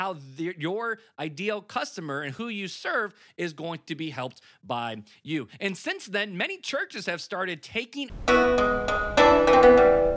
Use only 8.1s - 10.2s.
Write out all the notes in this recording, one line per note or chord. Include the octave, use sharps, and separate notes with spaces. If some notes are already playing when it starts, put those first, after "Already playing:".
B3 E4 F#4
G#3
G#3
E3 D4 E4
E3
C4
B3
G3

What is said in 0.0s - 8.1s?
how the, your ideal customer and who you serve is going to be helped by you. And since then, many churches have started taking